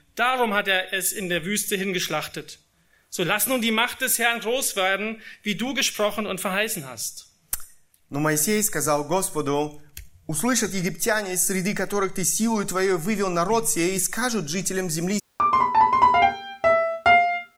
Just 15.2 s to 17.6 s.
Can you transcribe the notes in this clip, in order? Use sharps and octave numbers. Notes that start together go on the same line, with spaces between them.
D6
C6
B5
A5
B5
C6
B5
F5
G5
E5
F5